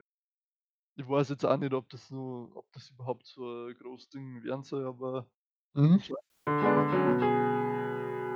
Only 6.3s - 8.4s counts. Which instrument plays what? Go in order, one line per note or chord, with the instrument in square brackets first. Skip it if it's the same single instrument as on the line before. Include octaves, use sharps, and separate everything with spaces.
[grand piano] D3
G#3 B3 D4
D3
F#3 C#4
B2
G#4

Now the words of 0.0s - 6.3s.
ich. Ich weiß jetzt auch nicht, ob das so, ob das überhaupt so ein großes Ding werden soll, aber Mhm.